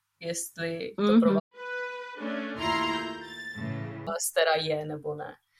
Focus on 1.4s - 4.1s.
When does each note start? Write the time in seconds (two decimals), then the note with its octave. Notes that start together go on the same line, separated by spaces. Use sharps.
1.54 B4
2.18 A3 C#4 D4
2.56 D#2 A3 E4 F4 A#5 C6
2.92 G6
3.24 A6
3.55 A2 C#3 E3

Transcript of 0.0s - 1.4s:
jestli to mm-hmm. pro mhm.